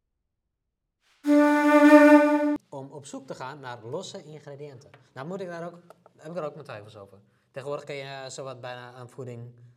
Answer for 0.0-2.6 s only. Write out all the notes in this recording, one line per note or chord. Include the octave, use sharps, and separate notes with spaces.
D4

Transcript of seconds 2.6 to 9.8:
Om op zoek te gaan naar losse ingrediënten. Nou moet ik daar ook, heb ik er ook mijn twijfels over. Tegenwoordig kun je eh, zowat bijna aan voeding